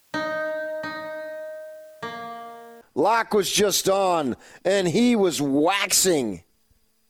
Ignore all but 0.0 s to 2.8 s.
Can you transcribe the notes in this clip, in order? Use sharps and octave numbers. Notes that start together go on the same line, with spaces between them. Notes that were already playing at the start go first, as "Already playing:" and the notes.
D#4
D#4
A#3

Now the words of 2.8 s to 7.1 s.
Locke was just on, and he was waxing